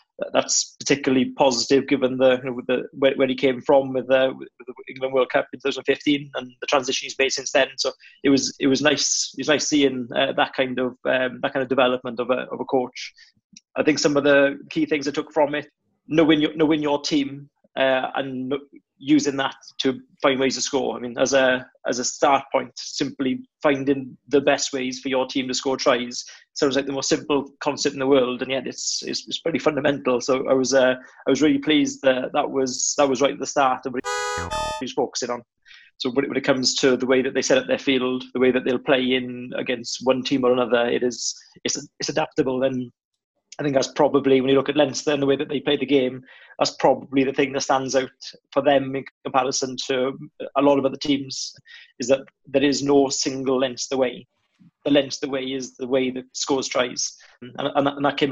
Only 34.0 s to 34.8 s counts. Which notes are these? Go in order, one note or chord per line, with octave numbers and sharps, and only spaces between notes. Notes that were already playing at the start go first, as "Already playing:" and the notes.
G#4 B4
F2
D#1 D#5 A5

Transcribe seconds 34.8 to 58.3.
he's focusing on. So when it, when it comes to the way that they set up their field, the way that they'll play in against one team or another, it is it's it's adaptable and I think that's probably when you look at Leinster and the way that they play the game, that's probably the thing that stands out for them in comparison to a lot of other teams, is that there is no single Leinster way. The Leinster way is the way that scores tries, and, and, that, and that, came